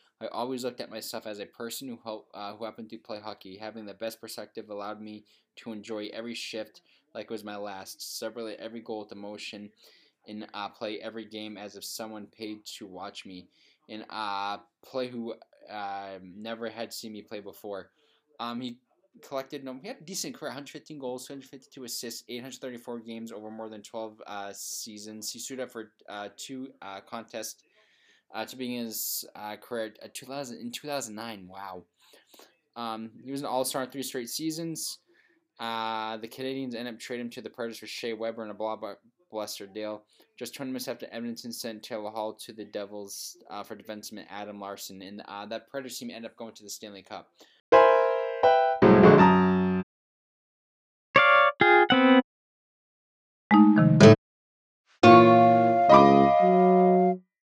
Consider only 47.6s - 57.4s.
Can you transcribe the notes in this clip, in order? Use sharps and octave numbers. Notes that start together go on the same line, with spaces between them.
A#4 C5 E5 G#5 B5 C6
B4 E5 G5 B5
C2 A2 F#3 G#3
A#1 D3 G#3 F#4 C#6
F#2 A5 A#5 D#6
C#5 D5 F5
F4 G#4 G5
B3 C4 F#5
G#3 A3 D#4
C3 D#3 F3
A2 D3 A3 D#4
A#2 E3 F4 C#5 F5
C#2 D#5 B5 D6
F#3